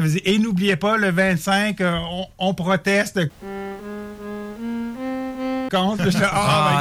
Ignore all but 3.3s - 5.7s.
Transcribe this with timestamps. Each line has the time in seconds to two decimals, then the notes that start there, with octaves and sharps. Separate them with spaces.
3.42 G3
3.82 G#3
4.21 G#3
4.60 A#3
4.99 C4
5.38 C4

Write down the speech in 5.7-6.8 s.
contre. J'étais, oh Ah,